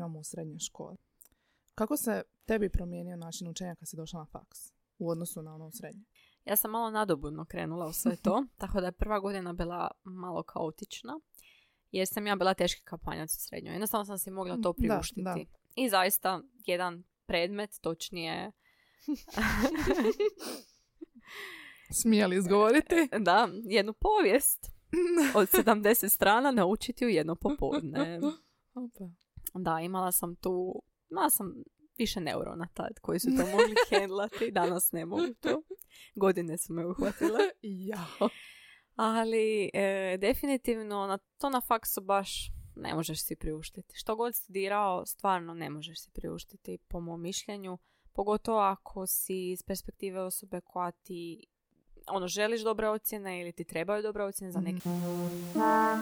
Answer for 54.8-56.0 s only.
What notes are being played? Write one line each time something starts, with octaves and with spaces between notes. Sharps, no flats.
F3
A3 D#4